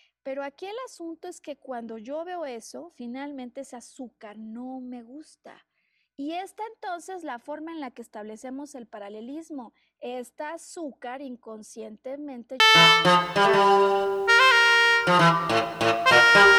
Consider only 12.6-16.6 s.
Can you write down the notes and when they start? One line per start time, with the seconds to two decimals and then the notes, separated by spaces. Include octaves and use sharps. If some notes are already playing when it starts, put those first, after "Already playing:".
Already playing: A4
12.75 E3
13.05 F3
13.36 G3
13.44 A3
13.53 G3
14.28 A#4
14.39 C5
14.51 A#4
15.07 F3
15.19 E3
15.49 A2
15.81 A2
16.06 C5
16.11 A#2 A#4
16.35 G3